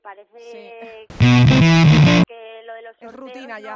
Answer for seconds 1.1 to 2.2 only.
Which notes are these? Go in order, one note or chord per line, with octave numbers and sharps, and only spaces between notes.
B2
C#2 C4
E3
D2 D#3
F3 D4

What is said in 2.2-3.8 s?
que lo de los Es sorteos rutina ya.